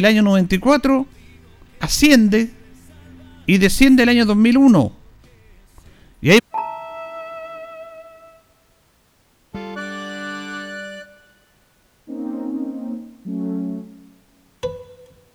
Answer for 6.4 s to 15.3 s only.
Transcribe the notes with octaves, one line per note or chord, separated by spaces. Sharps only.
E5 A5 A#5
G3 F4 A4
D3 D5 D6 F#6
A#3 C4 C#4 D#4
F#3 A3 C#4
B4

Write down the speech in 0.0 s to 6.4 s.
año 94, asciende y desciende el año 2001. Y ahí